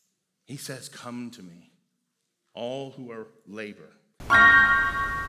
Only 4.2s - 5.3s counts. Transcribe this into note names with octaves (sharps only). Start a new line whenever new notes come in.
C#6 F6 G6 A#6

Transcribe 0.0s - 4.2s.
He says, Come to me, all who are labor